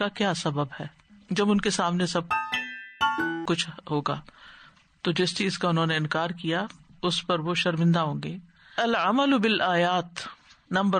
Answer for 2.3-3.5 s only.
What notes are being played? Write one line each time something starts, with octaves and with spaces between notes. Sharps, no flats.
A5 D#6 G6 E7
A6 B6 D#7 E7 G7
A5 C#6 F6 F#7
E3 F#6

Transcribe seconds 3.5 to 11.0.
کچھ ہوگا، تو جس چیز کا انہوں نے انکار کیا، اس پر وہ شرمندہ ہوں گے۔ العمل بالآیات، نمبر